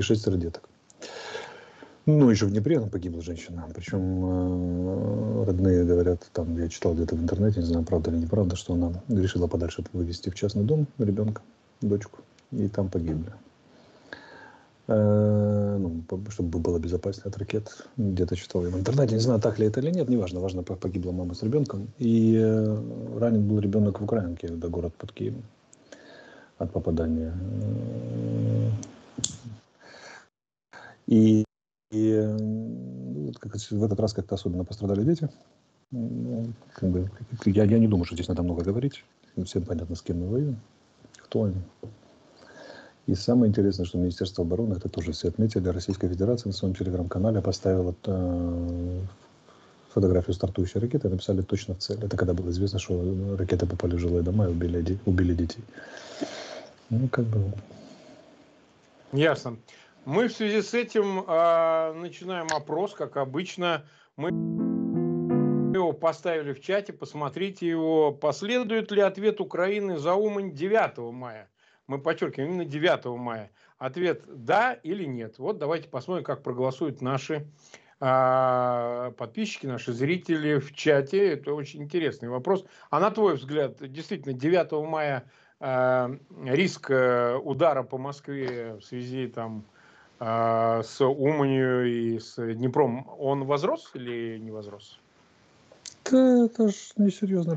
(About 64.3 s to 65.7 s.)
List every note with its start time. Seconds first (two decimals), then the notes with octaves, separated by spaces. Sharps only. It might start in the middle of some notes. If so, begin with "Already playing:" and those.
Already playing: E3 A3 E4
64.57 F3 A3 C4 E4
64.94 E3 B3 F4
65.30 D3 G#3 B3 F4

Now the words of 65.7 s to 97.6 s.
его поставили в чате, посмотрите его. Последует ли ответ Украины за Умань 9 мая? Мы подчеркиваем, именно 9 мая. Ответ «да» или «нет». Вот давайте посмотрим, как проголосуют наши э, подписчики, наши зрители в чате. Это очень интересный вопрос. А на твой взгляд, действительно, 9 мая э, риск удара по Москве в связи там, а, с Уманью и с Днепром, он возрос или не возрос? Да, это же несерьезная